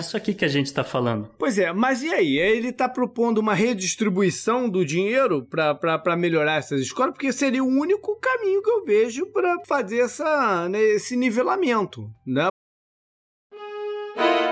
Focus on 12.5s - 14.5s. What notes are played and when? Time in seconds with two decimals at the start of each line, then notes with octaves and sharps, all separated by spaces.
13.53 G#4
14.17 A#3 E4 F4 A4 D#5 F#5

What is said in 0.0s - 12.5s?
isso aqui que a gente está falando. Pois é, mas e aí? Ele tá propondo uma redistribuição do dinheiro para melhorar essas escolas, porque seria o único caminho que eu vejo para fazer essa, né, esse nivelamento, né?